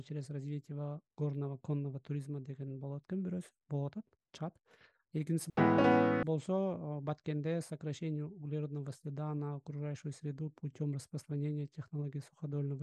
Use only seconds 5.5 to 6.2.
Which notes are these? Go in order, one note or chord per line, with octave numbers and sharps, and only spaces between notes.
A2 E3 G#3 B3
C#4
B3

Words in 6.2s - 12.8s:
болсо баткенде сокращение углеродного следа на окружающую среду путем распространения технологии суходольного